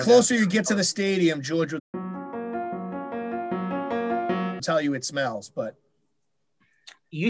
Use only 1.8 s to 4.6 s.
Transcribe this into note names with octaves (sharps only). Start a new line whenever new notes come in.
F#3
C#4
A#3
F4
F#3
C#4
A#3
F4
F#3
C#4
A#3
F4
F#3